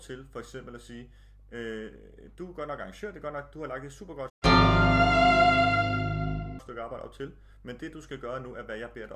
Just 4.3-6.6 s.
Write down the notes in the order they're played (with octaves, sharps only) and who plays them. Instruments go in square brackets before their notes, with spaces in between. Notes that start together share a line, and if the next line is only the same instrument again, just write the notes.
[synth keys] G#1 [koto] C3 F3 D5 [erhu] F5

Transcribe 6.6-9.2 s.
stykke arbejde op til, men det du skal gøre nu er, hvad jeg beder dig